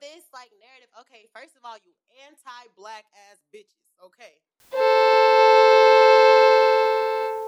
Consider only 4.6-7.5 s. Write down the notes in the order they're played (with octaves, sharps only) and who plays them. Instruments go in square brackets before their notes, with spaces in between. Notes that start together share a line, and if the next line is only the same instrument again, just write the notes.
[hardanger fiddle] A4 C5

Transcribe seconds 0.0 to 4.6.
this like narrative. Okay, first of all, you anti-black ass bitches. Okay,